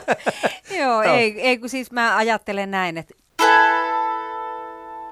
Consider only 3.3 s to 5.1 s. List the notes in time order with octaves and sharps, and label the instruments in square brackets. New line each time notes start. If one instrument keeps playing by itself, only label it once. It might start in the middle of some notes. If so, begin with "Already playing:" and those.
[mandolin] E4 A4 B4 G#5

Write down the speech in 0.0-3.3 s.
Joo, ei, ei kun siis mä ajattelen näin, että